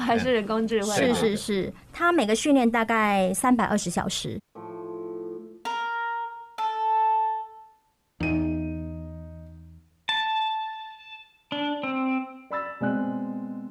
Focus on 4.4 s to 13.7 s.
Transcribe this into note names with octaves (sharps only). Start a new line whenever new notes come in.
A2 F3
A#4
A4
E2 D#4 D#7
A5
D4
C4
D5 B5 E6 A6
B2 G#3 C4 D5 G#5 F#6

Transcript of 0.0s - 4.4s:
还是人工智慧？是是是，他每个训练大概三百二十小时。